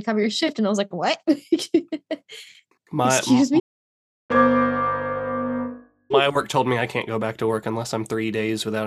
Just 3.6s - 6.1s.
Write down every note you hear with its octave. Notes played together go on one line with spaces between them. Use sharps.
G1 B3 A#4 C5 D6 G#6